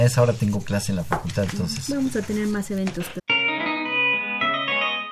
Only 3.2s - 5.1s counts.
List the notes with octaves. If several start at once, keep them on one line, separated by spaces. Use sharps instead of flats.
C#3 A#4
D#4
G#3 B3 E4
D#4
C#3 B4
G#3 B3
C#3 E5
D#5
G#3 B3 C#5
D#5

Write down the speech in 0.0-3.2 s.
a esa hora tengo clase en la facultad, entonces Vamos a tener más eventos, te